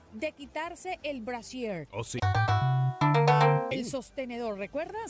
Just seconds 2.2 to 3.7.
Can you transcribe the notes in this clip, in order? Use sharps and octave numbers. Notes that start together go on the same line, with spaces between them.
G2 F#4
A2 G4
G#2 E4 F#4
C3
D3 D4 E4
A#3
A3 B3
A#3 C4